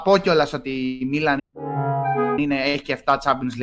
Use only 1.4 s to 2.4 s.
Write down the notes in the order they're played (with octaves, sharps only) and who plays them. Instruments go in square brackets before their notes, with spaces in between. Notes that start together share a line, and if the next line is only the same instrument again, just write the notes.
[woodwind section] D#2 D3 C#4
[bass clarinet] C#3
[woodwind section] G5
[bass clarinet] B3 [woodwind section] G#4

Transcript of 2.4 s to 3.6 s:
είναι, έχει και 7 Champions